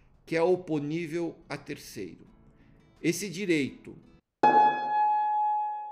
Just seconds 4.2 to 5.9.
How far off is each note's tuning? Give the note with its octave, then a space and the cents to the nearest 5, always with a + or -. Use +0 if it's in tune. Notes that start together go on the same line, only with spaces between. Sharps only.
G#5 +30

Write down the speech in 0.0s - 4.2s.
que é oponível a terceiro. Esse direito